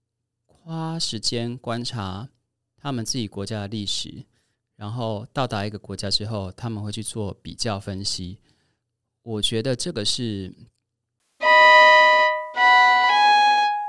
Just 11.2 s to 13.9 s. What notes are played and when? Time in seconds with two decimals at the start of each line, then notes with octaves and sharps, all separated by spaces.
11.43 D#5 B5
12.57 F#5 B5
13.11 G#5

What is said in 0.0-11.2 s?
花时间观察他们自己国家的历史，然后到达一个国家之后，他们会去做比较分析。我觉得这个是，